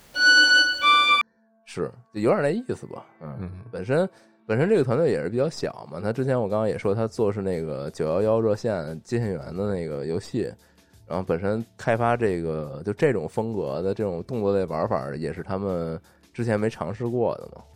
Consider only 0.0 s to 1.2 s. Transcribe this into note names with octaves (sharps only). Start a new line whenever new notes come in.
F#6
D6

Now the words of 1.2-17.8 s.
是就有点那意思吧，嗯，嗯本身本身这个团队也是比较小嘛，他之前我刚刚也说他做是那个九幺幺热线接线员的那个游戏，然后本身开发这个就这种风格的这种动作类玩法，也是他们之前没尝试过的嘛。